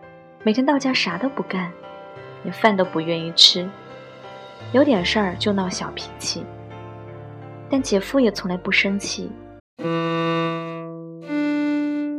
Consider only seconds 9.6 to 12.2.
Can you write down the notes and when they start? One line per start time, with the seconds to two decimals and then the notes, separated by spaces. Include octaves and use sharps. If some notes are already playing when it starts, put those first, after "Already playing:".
9.81 E3
11.25 D4